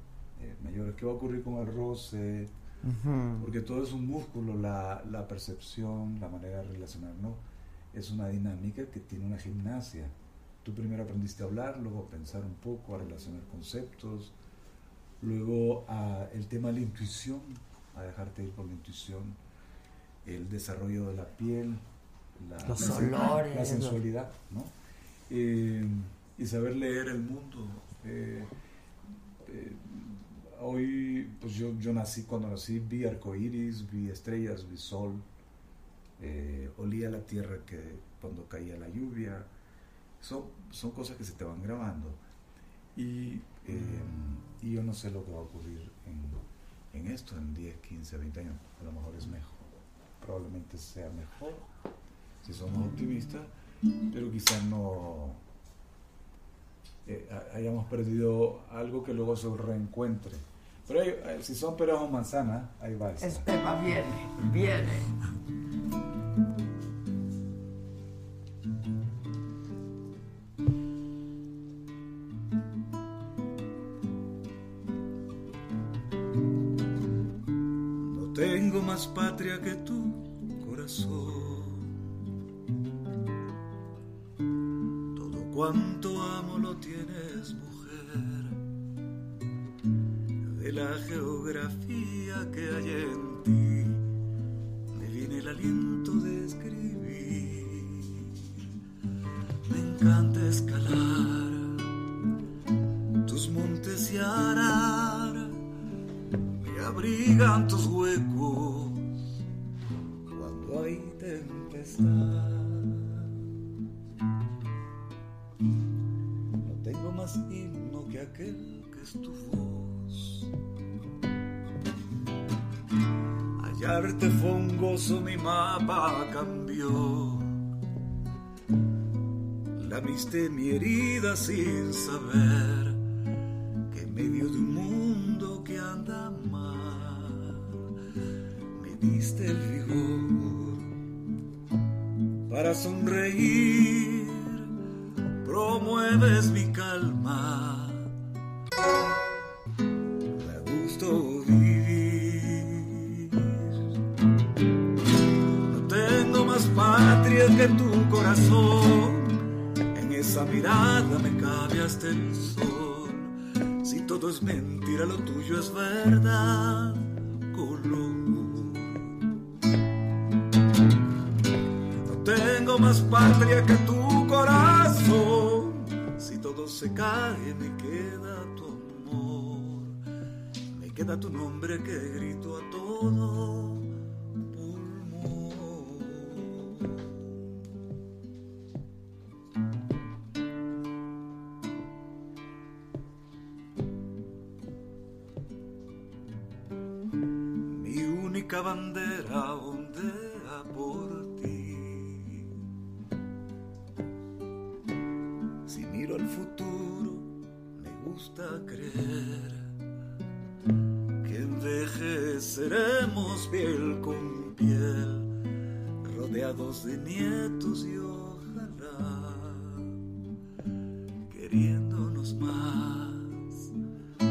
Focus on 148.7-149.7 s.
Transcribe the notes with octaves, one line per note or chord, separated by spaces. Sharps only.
B4
F#4
C#4
C#5
B4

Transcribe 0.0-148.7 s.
eh, mayores? ¿Qué va a ocurrir con el roce? Porque todo es un músculo, la, la percepción, la manera de relacionarnos, es una dinámica que tiene una gimnasia. Tú primero aprendiste a hablar, luego a pensar un poco, a relacionar conceptos, luego a el tema de la intuición, a dejarte ir por la intuición, el desarrollo de la piel, la, Los la- olores, la sensualidad, ¿no? Eh, y saber leer el mundo. Eh, eh, hoy, pues yo, yo nací, cuando nací vi arcoíris, vi estrellas, vi sol, olía la tierra que cuando caía la lluvia. Son, son cosas que se te van grabando. Y, eh, y yo no sé lo que va a ocurrir en, en esto en 10, 15, 20 años. A lo mejor es mejor. Probablemente sea mejor si somos optimistas, pero quizás no, eh, ha- hayamos perdido algo que luego se reencuentre. Pero hay- si son peras o manzanas, ahí va. esa. Esteban viene, viene. Más patria que tu corazón. Todo cuanto amo lo tienes, mujer. De la geografía que hay en ti, me viene el aliento de escribir. Me encanta escalar tus montes y arar me abrigan tus huecos cuando hay tempestad. No tengo más himno que aquel que es tu voz. Hallarte fue un gozo, mi mapa cambió. Lamiste mi herida sin saber que en medio de un mundo que anda me el vigor para sonreír, promueves mi calma,